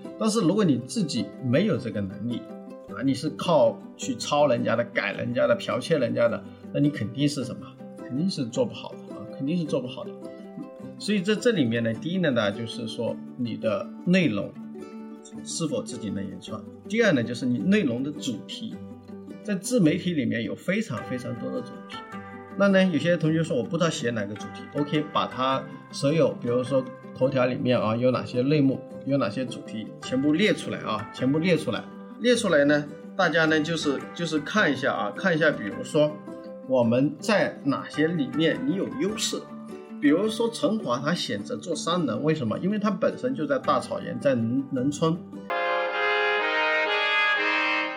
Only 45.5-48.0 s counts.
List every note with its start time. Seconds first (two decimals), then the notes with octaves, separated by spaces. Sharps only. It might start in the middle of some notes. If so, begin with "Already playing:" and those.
Already playing: G3 D4 F4 G#4 C5
45.88 G3 C4 F4 G#4
46.37 G#3 C4 D#4 A#4
46.86 G#3 D4 G#4
47.35 D#3 G3 C4 D#4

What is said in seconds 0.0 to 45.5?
但是如果你自己没有这个能力啊，你是靠去抄人家的、改人家的、剽窃人家的，那你肯定是什么？肯定是做不好的啊，肯定是做不好的。所以在这里面呢，第一呢，大家就是说你的内容。是否自己能原创？第二呢，就是你内容的主题，在自媒体里面有非常非常多的主题。那呢，有些同学说我不知道写哪个主题，OK，把它所有，比如说 头条里面啊有哪些类目，有哪些主题，全部列出来啊，全部列出来。列出来呢，大家呢就是就是看一下啊，看一下，比如说我们在哪些里面你有优势。比如说陈华，他选择做商人，为什么？因为他本身就在大草原，在农农村，